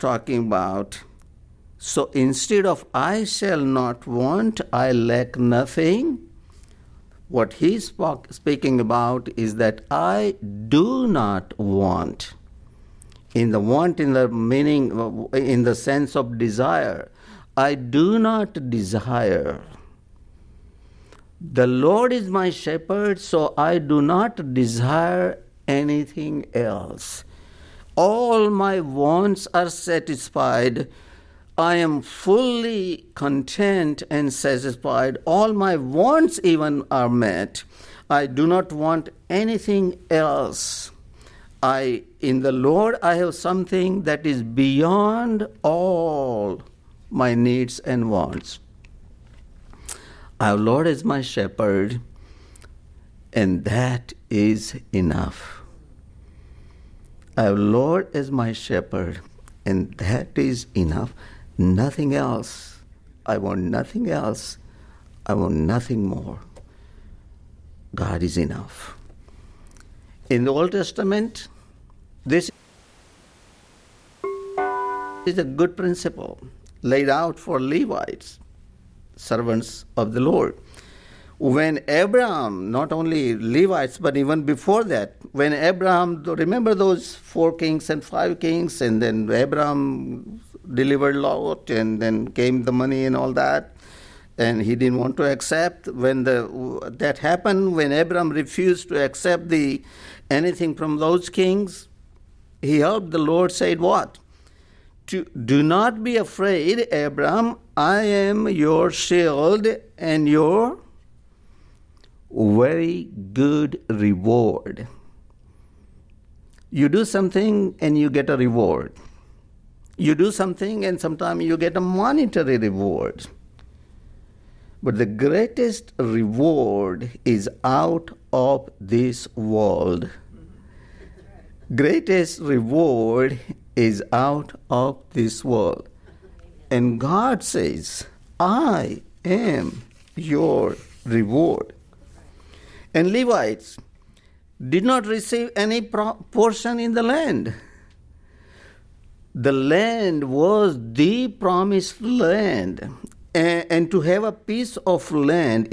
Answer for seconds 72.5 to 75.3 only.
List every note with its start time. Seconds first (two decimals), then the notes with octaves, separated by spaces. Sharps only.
74.24 G4
74.58 D4 G4 B4 F#5